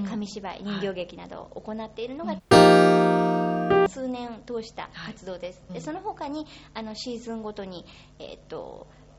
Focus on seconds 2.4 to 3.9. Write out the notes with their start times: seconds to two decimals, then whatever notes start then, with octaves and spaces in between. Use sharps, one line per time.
2.51 F3 A#3 D#4 G4
3.70 G4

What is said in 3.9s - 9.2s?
通年通した活動です。はいうん。でその他にあのシーズンごとに、えっ、と、